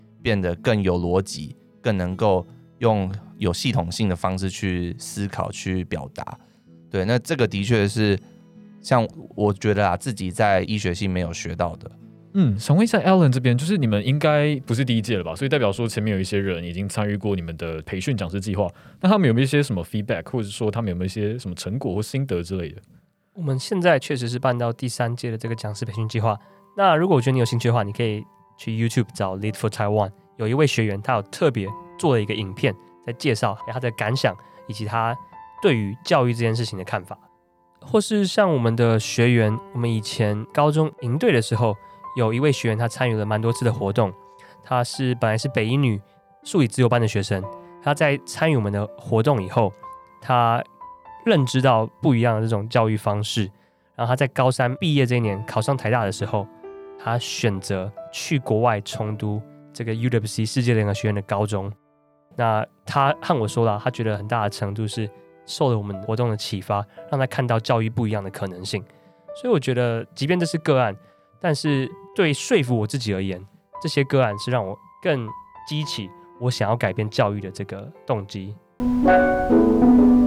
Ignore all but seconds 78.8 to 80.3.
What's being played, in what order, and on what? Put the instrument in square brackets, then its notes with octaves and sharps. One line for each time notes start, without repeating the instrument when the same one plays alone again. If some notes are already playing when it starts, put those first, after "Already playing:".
Already playing: [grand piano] B3
[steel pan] D4 F#4 C#5 F#5
[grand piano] A3 [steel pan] B3 E4 G#4
[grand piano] A3
B3
[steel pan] D4 G#4 D5